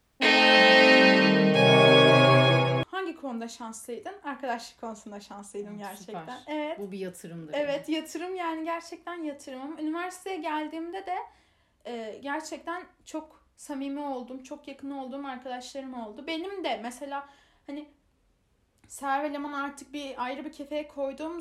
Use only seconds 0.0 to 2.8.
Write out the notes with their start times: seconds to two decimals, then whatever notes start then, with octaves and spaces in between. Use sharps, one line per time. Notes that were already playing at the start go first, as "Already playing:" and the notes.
0.22 A3 C4 D#4
0.57 G3
1.21 D#3
1.55 C3 C#5 G#5
2.46 E3